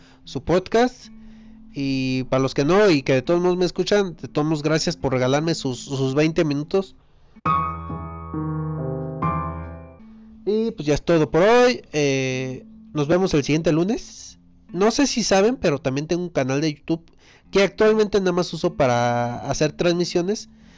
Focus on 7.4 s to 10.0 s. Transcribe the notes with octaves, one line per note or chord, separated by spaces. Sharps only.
E2 C#6 D#6
E2
D#3
C3
E2 C6 D6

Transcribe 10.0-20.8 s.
Y pues ya es todo por hoy. Eh, nos vemos el siguiente lunes. No sé si saben, pero también tengo un canal de YouTube que actualmente nada más uso para hacer transmisiones